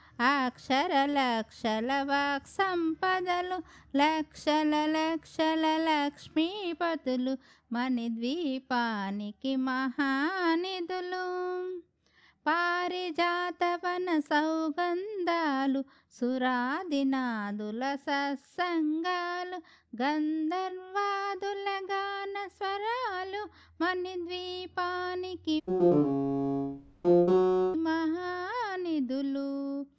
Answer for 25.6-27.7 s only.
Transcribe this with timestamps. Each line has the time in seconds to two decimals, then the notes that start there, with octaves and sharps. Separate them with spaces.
25.68 F#3
25.80 F3
25.91 D3
26.02 C#3
27.04 F3
27.27 F#3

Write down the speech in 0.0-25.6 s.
అక్షర లక్షల వాక్ సంపదలు లక్షల లక్షల లక్ష్మీపతులు మణి ద్వీపానికి మహానిధులు. పారిజాతవన సౌగంధాలు సురాదినాదుల సత్సంగాలు గంధర్వాదుల గాన స్వరాలు మణిద్వీపానికి